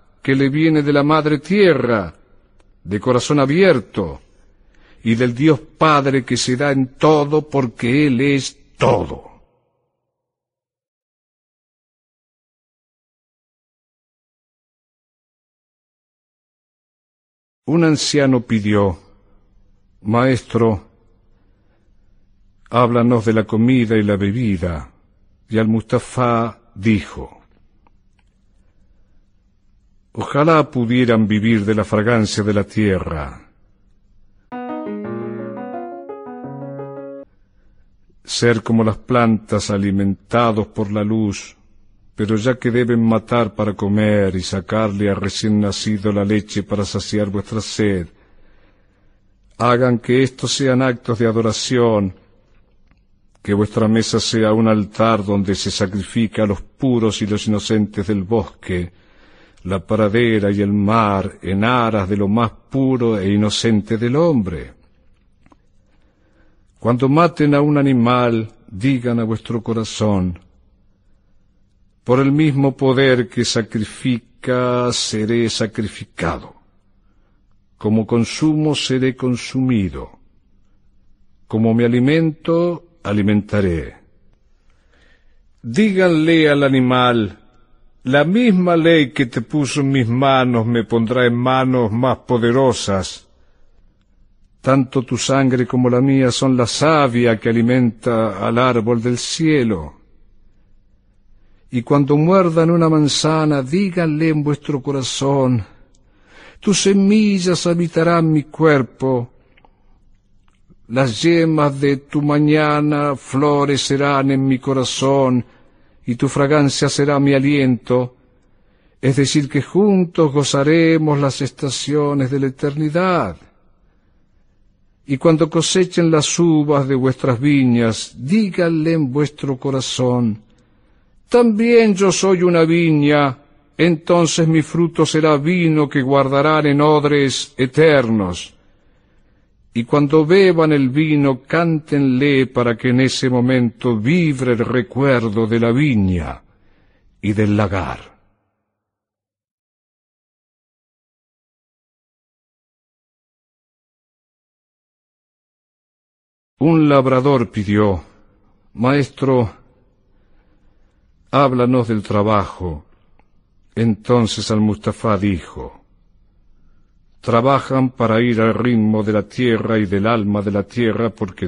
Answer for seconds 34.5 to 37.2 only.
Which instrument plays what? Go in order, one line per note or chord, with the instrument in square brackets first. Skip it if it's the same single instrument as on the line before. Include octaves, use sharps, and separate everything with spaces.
[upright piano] B3
D#4
G#3
A#2
G#3
C#4
B3
F4
C#4
G#4
B3
C#3
C#4
G#4
C#4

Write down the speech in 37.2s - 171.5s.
ser como las plantas alimentados por la luz, pero ya que deben matar para comer y sacarle a recién nacido la leche para saciar vuestra sed, hagan que estos sean actos de adoración, que vuestra mesa sea un altar donde se sacrifica a los puros y los inocentes del bosque, la pradera y el mar en aras de lo más puro e inocente del hombre. Cuando maten a un animal, digan a vuestro corazón, por el mismo poder que sacrifica, seré sacrificado. Como consumo seré consumido. Como me alimento, alimentaré. Díganle al animal, la misma ley que te puso en mis manos me pondrá en manos más poderosas. Tanto tu sangre como la mía son la savia que alimenta al árbol del cielo. Y cuando muerdan una manzana, díganle en vuestro corazón, tus semillas habitarán mi cuerpo, las yemas de tu mañana florecerán en mi corazón, y tu fragancia será mi aliento, es decir, que juntos gozaremos las estaciones de la eternidad. Y cuando cosechen las uvas de vuestras viñas, díganle en vuestro corazón, también yo soy una viña, entonces mi fruto será vino que guardarán en odres eternos. Y cuando beban el vino, cántenle para que en ese momento vibre el recuerdo de la viña y del lagar. Un labrador pidió, Maestro, háblanos del trabajo entonces al-Mustafa dijo, Trabajan para ir al ritmo de la tierra y del alma de la tierra porque